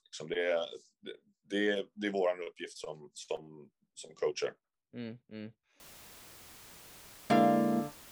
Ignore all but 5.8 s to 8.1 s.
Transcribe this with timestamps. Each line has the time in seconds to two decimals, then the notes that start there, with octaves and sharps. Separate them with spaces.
7.30 D3 G#3 A#3 E4 F5